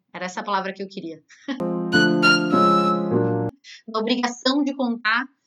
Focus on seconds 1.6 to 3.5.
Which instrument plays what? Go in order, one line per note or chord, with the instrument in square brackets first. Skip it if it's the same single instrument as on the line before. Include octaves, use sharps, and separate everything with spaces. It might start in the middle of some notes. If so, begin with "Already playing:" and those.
Already playing: [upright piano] F3 G#3 C4
[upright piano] D3 F3 A3 [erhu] F#6
[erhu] F6
[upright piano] C#3 F3 G#3 C#4 [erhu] E6
[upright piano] A#2 F#3 A#3 D4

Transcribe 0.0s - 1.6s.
Era essa palavra que eu queria.